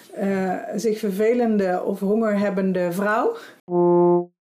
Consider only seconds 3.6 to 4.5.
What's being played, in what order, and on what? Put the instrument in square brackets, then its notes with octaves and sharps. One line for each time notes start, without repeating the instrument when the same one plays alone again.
[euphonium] F3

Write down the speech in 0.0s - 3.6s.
eh, zich vervelende of hongerhebbende vrouw.